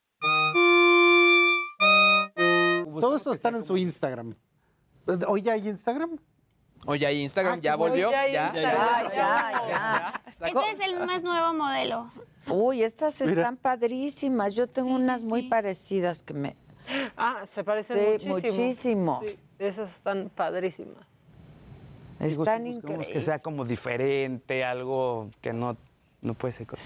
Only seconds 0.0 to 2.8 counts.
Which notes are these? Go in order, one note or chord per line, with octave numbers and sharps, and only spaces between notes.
D#3 D#6
F4 D6
G3 D#5 D#6
F3 F4 D#5